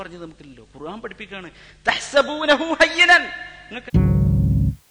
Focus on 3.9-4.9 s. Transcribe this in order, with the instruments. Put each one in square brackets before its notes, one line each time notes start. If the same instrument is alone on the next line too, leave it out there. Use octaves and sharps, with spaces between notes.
[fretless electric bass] G#1 C#2 F#3